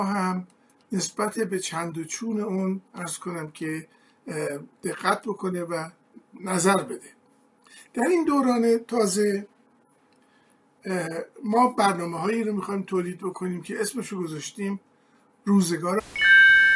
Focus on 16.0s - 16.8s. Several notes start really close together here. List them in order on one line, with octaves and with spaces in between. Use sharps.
C#7 F#7 A6 G6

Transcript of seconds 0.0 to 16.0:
هم نسبت به چند و چون اون عرض کنم که دقت بکنه و نظر بده. در این دوران تازه ما برنامه هایی رو می‌خوایم تولید بکنیم که اسمشو گذاشتیم روزگار